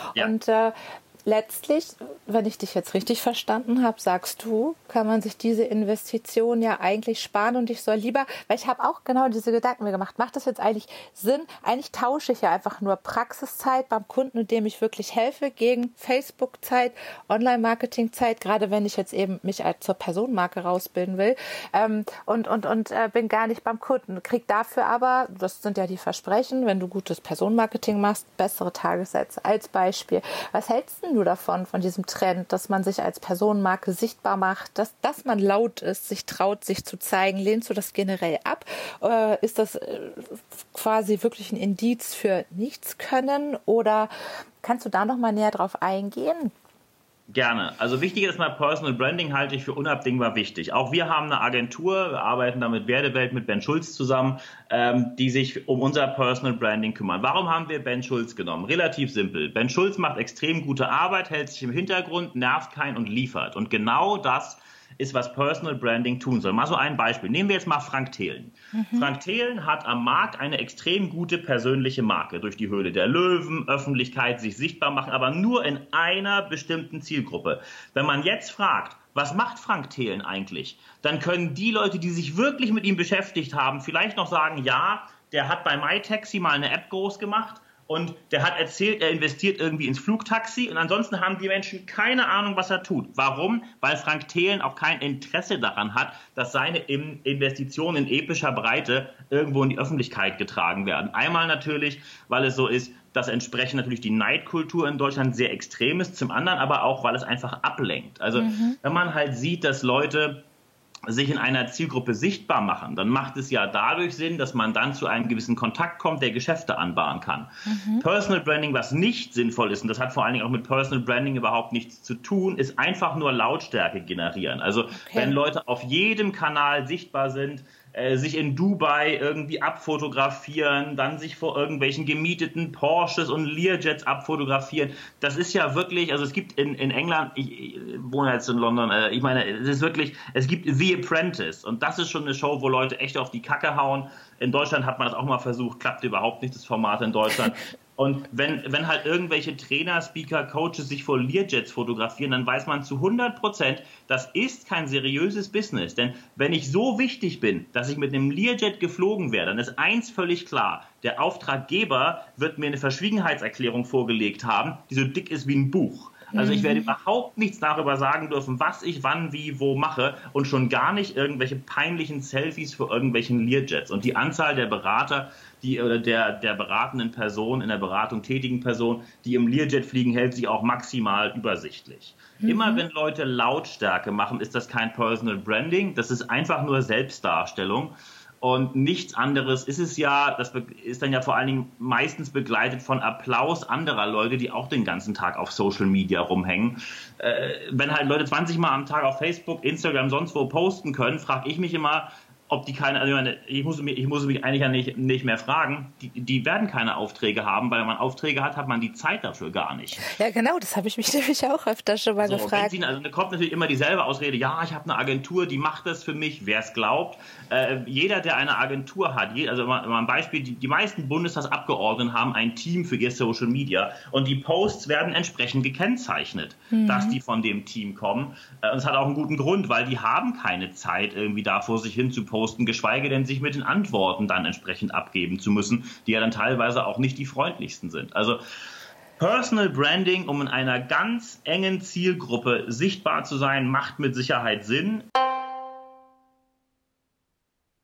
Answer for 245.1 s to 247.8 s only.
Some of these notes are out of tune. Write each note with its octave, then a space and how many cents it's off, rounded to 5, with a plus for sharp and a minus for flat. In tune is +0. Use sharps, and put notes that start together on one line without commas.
C4 +0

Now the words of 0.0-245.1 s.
Ja. Und äh, letztlich, wenn ich dich jetzt richtig verstanden habe, sagst du, kann man sich diese Investition ja eigentlich sparen und ich soll lieber, weil ich habe auch genau diese Gedanken mir gemacht, macht das jetzt eigentlich Sinn? Eigentlich tausche ich ja einfach nur Praxiszeit beim Kunden, dem ich wirklich helfe, gegen Facebook-Zeit, Online-Marketing-Zeit, gerade wenn ich jetzt eben mich als zur Personenmarke rausbilden will ähm, und, und, und äh, bin gar nicht beim Kunden. Krieg dafür aber, das sind ja die Versprechen, wenn du gutes Personenmarketing machst, bessere Tagessätze als Beispiel. Was hältst du davon, von diesem Trend, dass man sich als Personenmarke sichtbar macht, dass, dass man laut ist, sich traut, sich zu zeigen? Lehnst du das generell ab? Äh, ist das äh, quasi wirklich ein Indiz für nichts können? Oder kannst du da noch mal näher drauf eingehen? Gerne. Also wichtig ist mal Personal Branding halte ich für unabdingbar wichtig. Auch wir haben eine Agentur, wir arbeiten da mit Werdewelt, mit Ben Schulz zusammen, ähm, die sich um unser Personal Branding kümmern. Warum haben wir Ben Schulz genommen? Relativ simpel. Ben Schulz macht extrem gute Arbeit, hält sich im Hintergrund, nervt keinen und liefert. Und genau das ist, was Personal Branding tun soll. Mal so ein Beispiel. Nehmen wir jetzt mal Frank Thelen. Mhm. Frank Thelen hat am Markt eine extrem gute persönliche Marke durch die Höhle der Löwen, Öffentlichkeit, sich sichtbar machen, aber nur in einer bestimmten Zielgruppe. Wenn man jetzt fragt, was macht Frank Thelen eigentlich? Dann können die Leute, die sich wirklich mit ihm beschäftigt haben, vielleicht noch sagen, ja, der hat bei MyTaxi mal eine App groß gemacht und der hat erzählt, er investiert irgendwie ins Flugtaxi und ansonsten haben die Menschen keine Ahnung, was er tut. Warum? Weil Frank Thelen auch kein Interesse daran hat, dass seine Investitionen in epischer Breite irgendwo in die Öffentlichkeit getragen werden. Einmal natürlich, weil es so ist, dass entsprechend natürlich die Neidkultur in Deutschland sehr extrem ist, zum anderen aber auch, weil es einfach ablenkt. Also mhm. wenn man halt sieht, dass Leute sich in einer Zielgruppe sichtbar machen, dann macht es ja dadurch Sinn, dass man dann zu einem gewissen Kontakt kommt, der Geschäfte anbahnen kann. Mhm. Personal Branding, was nicht sinnvoll ist, und das hat vor allen Dingen auch mit Personal Branding überhaupt nichts zu tun, ist einfach nur Lautstärke generieren. Also okay. wenn Leute auf jedem Kanal sichtbar sind, äh, sich in Dubai irgendwie abfotografieren, dann sich vor irgendwelchen gemieteten Porsches und Learjets abfotografieren. Das ist ja wirklich, also es gibt in, in England, ich, ich wohne jetzt in London, äh, ich meine, es ist wirklich, es gibt The Apprentice und das ist schon eine Show, wo Leute echt auf die Kacke hauen. In Deutschland hat man das auch mal versucht, klappt überhaupt nicht das Format in Deutschland. Und wenn, wenn halt irgendwelche Trainer, Speaker, Coaches sich vor Learjets fotografieren, dann weiß man zu 100 Prozent, das ist kein seriöses Business. Denn wenn ich so wichtig bin, dass ich mit einem Learjet geflogen werde, dann ist eins völlig klar. Der Auftraggeber wird mir eine Verschwiegenheitserklärung vorgelegt haben, die so dick ist wie ein Buch. Also ich werde mhm. überhaupt nichts darüber sagen dürfen, was ich wann, wie, wo mache und schon gar nicht irgendwelche peinlichen Selfies für irgendwelchen Learjets. Und die Anzahl der Berater, die oder der, der beratenden Person, in der Beratung tätigen Person, die im Learjet fliegen, hält sich auch maximal übersichtlich. Mhm. Immer wenn Leute Lautstärke machen, ist das kein Personal Branding, das ist einfach nur Selbstdarstellung. Und nichts anderes ist es ja, das ist dann ja vor allen Dingen meistens begleitet von Applaus anderer Leute, die auch den ganzen Tag auf Social Media rumhängen. Äh, wenn halt Leute 20 Mal am Tag auf Facebook, Instagram, sonst wo posten können, frage ich mich immer, ob die keine, also ich, meine, ich, muss mich, ich muss mich eigentlich ja nicht, nicht mehr fragen, die, die werden keine Aufträge haben, weil wenn man Aufträge hat, hat man die Zeit dafür gar nicht. Ja, genau, das habe ich mich nämlich auch öfter schon mal so, gefragt. Sie, also da kommt natürlich immer dieselbe Ausrede, ja, ich habe eine Agentur, die macht das für mich, wer es glaubt. Äh, jeder, der eine Agentur hat, je, also mal, mal ein Beispiel, die, die meisten Bundestagsabgeordneten haben ein Team für ihr Social Media und die Posts werden entsprechend gekennzeichnet, mhm. dass die von dem Team kommen. Äh, und es hat auch einen guten Grund, weil die haben keine Zeit, irgendwie da vor sich hin zu posten posten, geschweige denn sich mit den Antworten dann entsprechend abgeben zu müssen, die ja dann teilweise auch nicht die freundlichsten sind. Also Personal Branding, um in einer ganz engen Zielgruppe sichtbar zu sein, macht mit Sicherheit Sinn.